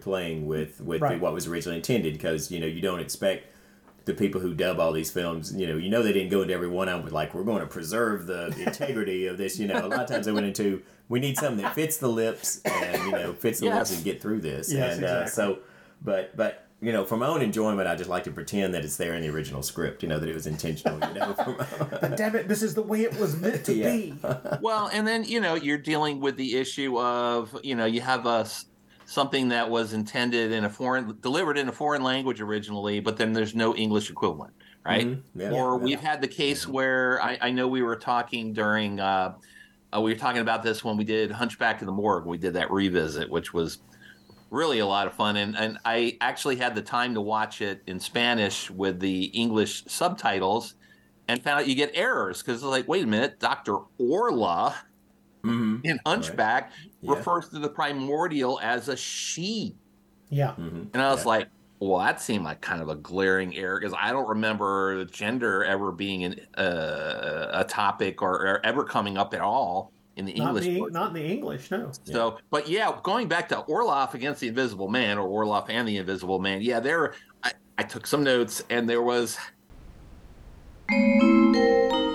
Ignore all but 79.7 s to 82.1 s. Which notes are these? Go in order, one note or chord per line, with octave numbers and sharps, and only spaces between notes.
G#3 A3 B3 C#5
A3 C4 E4
A#4 C5 G5
D#4 A#5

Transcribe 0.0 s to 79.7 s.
playing with with Right. what was originally intended because you know you don't expect the people who dub all these films. You know, you know they didn't go into every one of them with like we're going to preserve the integrity of this. You know, a lot of times they went into we need something that fits the lips and you know fits the lips and get through this. Yes, and uh, exactly. so, but but. You know, for my own enjoyment, I just like to pretend that it's there in the original script. You know that it was intentional. You know, from, But damn it, this is the way it was meant to Yeah. be. Well, and then you know you're dealing with the issue of you know you have a s- something that was intended in a foreign delivered in a foreign language originally, but then there's no English equivalent, right? Mhm. Yeah. Or Yeah. we've had the case where I, I know we were talking during uh, uh, we were talking about this when we did Hunchback of the Morgue. We did that revisit, which was really a lot of fun, and and I actually had the time to watch it in Spanish with the English subtitles. And found out you get errors because it's like, wait a minute, Doctor Orla Mhm. in Hunchback Yeah. refers to the primordial as a she. Yeah. And I was Yeah. like, well, that seemed like kind of a glaring error because I don't remember gender ever being an, uh, a topic or, or ever coming up at all in the Not English. the, not in the English, no. So, but yeah, going back to Orloff against the Invisible Man or Orloff and the Invisible Man, yeah, there. I, I took some notes and there was